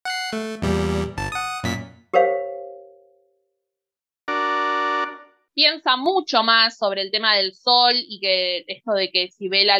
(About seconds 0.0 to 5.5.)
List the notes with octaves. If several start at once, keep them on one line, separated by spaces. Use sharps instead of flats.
F#5 F#6 C7
A3
E2 A#2 G3
G1 A5
F#5 D#6
F#2 A#2 B6
G4 A#4 C5 C#5 F5
D4 F#4 A#4 D5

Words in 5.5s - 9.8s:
Piensa mucho más sobre el tema del sol y que esto de que si Bella